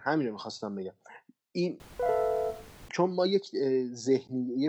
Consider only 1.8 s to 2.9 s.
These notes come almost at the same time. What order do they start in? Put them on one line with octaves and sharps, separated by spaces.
B4 F5 E5 A4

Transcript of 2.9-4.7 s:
چون ما یک ذهنی یه